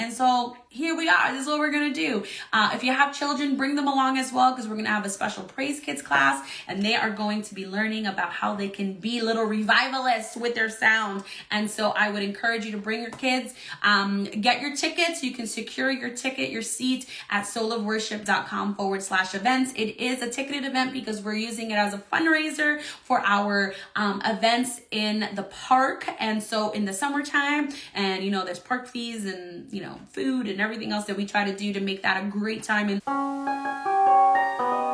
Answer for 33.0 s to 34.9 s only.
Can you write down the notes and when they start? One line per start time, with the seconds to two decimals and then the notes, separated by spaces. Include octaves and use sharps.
33.07 C#4
33.47 G#5
33.65 G#5
33.85 G4
34.06 C#5
34.35 A#5
34.59 B3
34.72 D#5